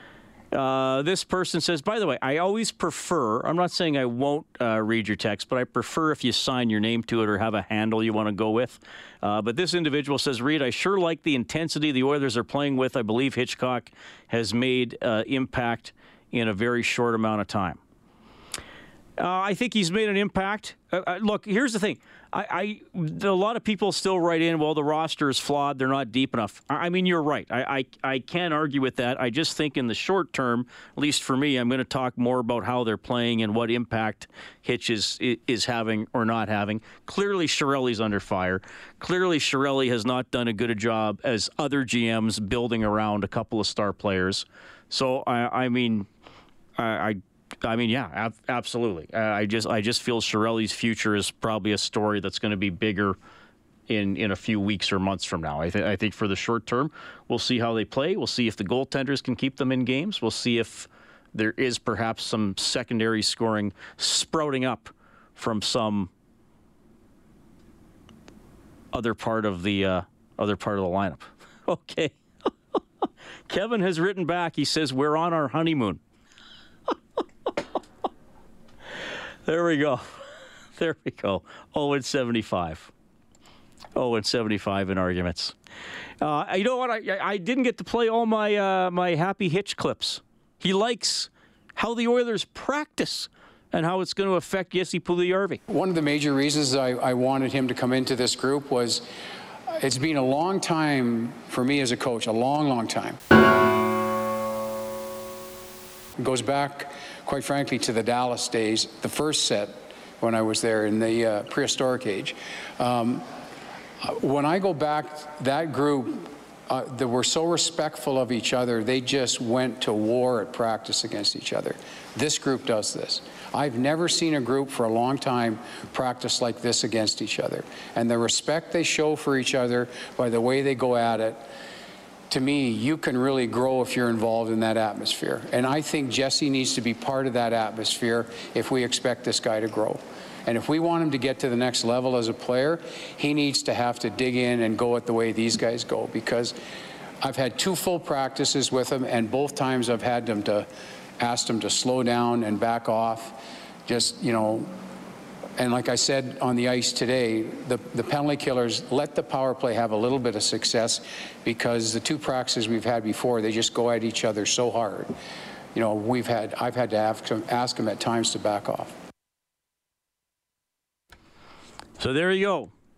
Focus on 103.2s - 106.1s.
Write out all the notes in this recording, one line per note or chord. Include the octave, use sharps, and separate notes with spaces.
A2 E4 F#4 F6 F#6